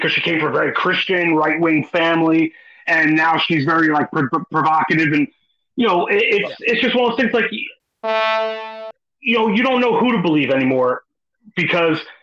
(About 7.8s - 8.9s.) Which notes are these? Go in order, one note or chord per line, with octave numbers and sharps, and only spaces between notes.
A3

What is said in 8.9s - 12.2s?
you know, you don't know who to believe anymore because